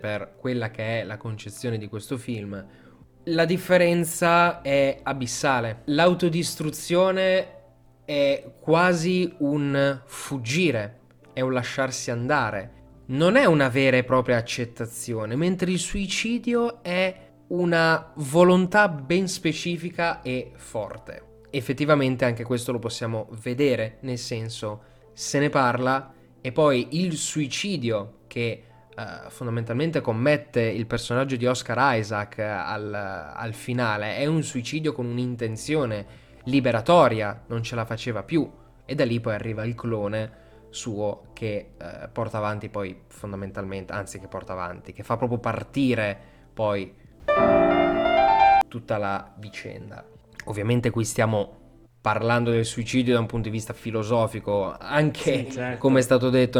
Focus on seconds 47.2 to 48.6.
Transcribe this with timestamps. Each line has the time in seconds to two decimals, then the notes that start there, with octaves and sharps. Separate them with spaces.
47.28 D5
47.36 A#1 A#2 G3 E5
47.71 F5
47.95 E5
48.05 F5
48.17 G5
48.28 A5
48.40 G5